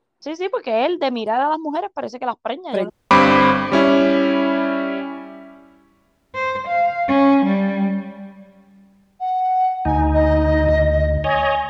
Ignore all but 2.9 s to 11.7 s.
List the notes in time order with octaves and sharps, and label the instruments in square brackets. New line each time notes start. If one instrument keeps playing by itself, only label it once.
[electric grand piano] G1 G2 C4 B5 D6 D7
G3 C#4 E4
[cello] C5
F5
C#4
G3
[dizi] F#5
[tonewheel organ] D2 D#4 [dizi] G#5
[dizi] D#5
[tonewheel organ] D2
[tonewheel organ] C#5 D#5 [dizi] G#5